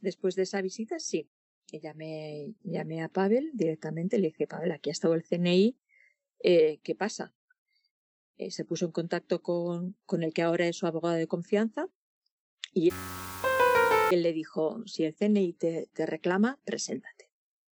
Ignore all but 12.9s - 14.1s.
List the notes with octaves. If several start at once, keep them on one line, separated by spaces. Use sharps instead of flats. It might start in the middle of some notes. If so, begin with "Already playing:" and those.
Already playing: F#2
C5
B4
A#4
A4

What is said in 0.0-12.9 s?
después de esa visita, sí, llamé, llamé a Pavel directamente, le dije, Pavel, aquí ha estado el CNI, eh, ¿qué pasa? Eh, se puso en contacto con, con el que ahora es su abogado de confianza y